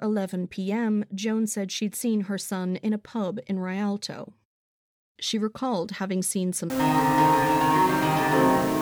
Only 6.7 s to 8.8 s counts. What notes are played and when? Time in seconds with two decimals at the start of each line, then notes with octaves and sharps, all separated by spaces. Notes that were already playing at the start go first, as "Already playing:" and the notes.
Already playing: C3 C4
6.79 D#3
6.98 D3
7.18 D#3
7.32 D3
7.46 D#3
7.60 D#3
7.74 F#3
7.89 G3
8.02 D#3
8.17 D3
8.31 C3 D#3 F#3 A3 C4 D#4